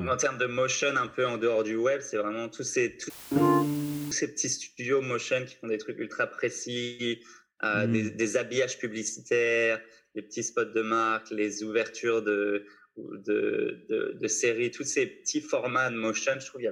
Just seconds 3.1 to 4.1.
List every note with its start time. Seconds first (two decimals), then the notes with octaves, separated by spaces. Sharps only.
3.31 C#3
3.36 D3 A#3 C#4 F4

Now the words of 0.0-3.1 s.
En termes de motion, un peu en dehors du web, c'est vraiment tous ces tous